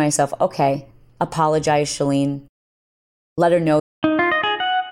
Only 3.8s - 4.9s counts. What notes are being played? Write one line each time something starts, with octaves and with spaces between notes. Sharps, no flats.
D#4
F4
D#5
G#4
F#5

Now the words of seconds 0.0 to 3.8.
myself, okay, apologize, Chalene. Let her know